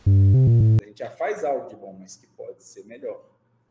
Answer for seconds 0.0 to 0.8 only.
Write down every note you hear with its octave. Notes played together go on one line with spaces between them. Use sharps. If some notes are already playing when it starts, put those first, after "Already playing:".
G2
C3
A#2
A2